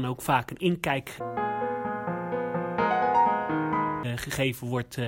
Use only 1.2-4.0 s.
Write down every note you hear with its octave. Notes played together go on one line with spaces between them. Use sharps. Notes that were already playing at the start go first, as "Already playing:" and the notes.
Already playing: A#2 B3 F4
G#3 G#4
B3
G#3
F3
B3
F3
G#3 A#4
F#5
B3 G#5
A#5
G#3
D#3
G#3 B5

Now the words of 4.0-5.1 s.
gegeven wordt